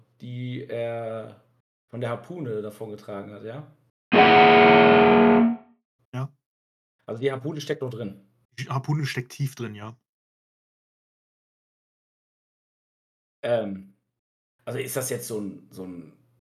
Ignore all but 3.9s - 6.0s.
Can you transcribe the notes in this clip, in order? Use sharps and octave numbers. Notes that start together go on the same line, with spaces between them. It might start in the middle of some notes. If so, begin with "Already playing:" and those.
A#3 G#4 A4 D5 E5 F#5